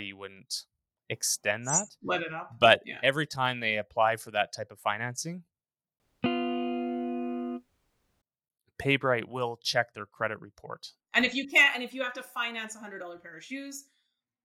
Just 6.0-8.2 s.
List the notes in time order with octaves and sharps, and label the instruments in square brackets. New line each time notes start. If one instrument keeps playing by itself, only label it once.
[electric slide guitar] B3 F4